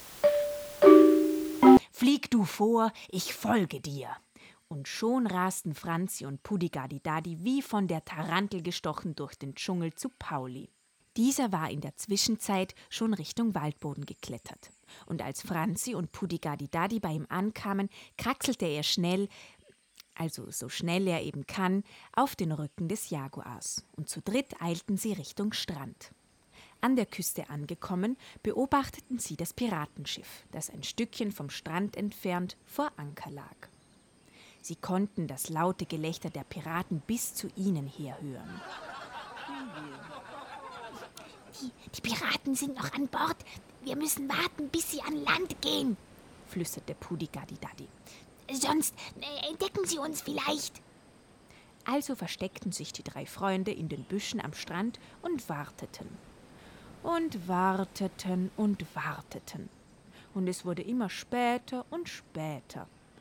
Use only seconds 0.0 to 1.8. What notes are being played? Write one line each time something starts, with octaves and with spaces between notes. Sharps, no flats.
D5
D#4 F#4 G4 D5
C4 F#4 G5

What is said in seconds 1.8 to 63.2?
Flieg du vor, ich folge dir. Und schon rasten Franzi und Pudigadidadi wie von der Tarantel gestochen durch den Dschungel zu Pauli. Dieser war in der Zwischenzeit schon Richtung Waldboden geklettert. Und als Franzi und Pudigadidadi bei ihm ankamen, kraxelte er schnell, also so schnell er eben kann, auf den Rücken des Jaguars. Und zu dritt eilten sie Richtung Strand. An der Küste angekommen, beobachteten sie das Piratenschiff, das ein Stückchen vom Strand entfernt vor Anker lag. Sie konnten das laute Gelächter der Piraten bis zu ihnen herhören. Die, die Piraten sind noch an Bord. Wir müssen warten, bis sie an Land gehen, flüsterte Pudigadidadi. Sonst äh, entdecken sie uns vielleicht. Also versteckten sich die drei Freunde in den Büschen am Strand und warteten. Und warteten und warteten. Und es wurde immer später und später.